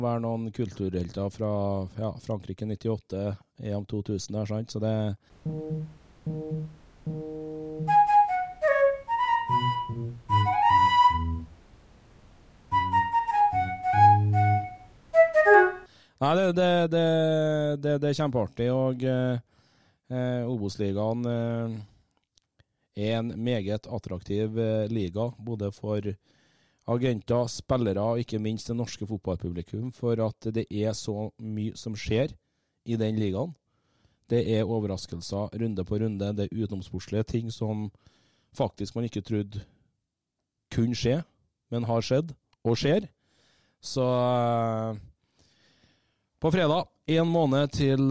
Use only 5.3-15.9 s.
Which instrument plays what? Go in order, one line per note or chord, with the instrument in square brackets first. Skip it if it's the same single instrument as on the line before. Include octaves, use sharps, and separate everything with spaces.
[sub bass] D#3
D#3
D#3
[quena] G#5
G#5
F#5
D#5
C#5
A#5
B5
A#5
[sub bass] B2 [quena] B5
[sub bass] A#2
[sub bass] G#2 [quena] B5
[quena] F#5
G#5
A#5
[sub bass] F#2 [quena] B5
[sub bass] E2
[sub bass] F#2 [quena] B5
[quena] A#5
A#5
A#5
G#5
[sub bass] F#2 [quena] F#5
[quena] F#5
[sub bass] G#2 [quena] G#5
[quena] F#5
E5
D#5
G#4
F#4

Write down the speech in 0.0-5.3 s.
være noen kulturhelter fra ja, Frankrike 98, EM 2000 der, sant. Så det